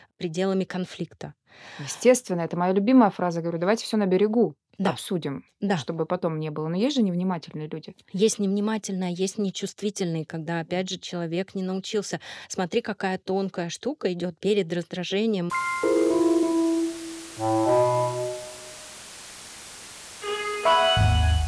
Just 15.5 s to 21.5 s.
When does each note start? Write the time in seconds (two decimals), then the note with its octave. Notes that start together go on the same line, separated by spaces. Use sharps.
15.51 C6 F6 C7
15.83 E4 F4 G#4 A#4 C5
16.10 E4 F4
16.43 E4
17.38 A2
17.66 B2
20.22 G#4
20.65 E5 F#5 G#5 B5 C#6
20.97 G#1 D#2